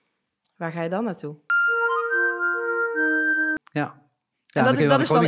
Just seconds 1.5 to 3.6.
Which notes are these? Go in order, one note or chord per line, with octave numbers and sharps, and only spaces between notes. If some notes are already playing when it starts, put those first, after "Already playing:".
Already playing: F6
A#4
A#5
C6
D#6
F6
F4 G6
F6
A#4
F6
D#4 G6
D#4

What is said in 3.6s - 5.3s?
Ja, ja dat, dan kun je Groningen dan...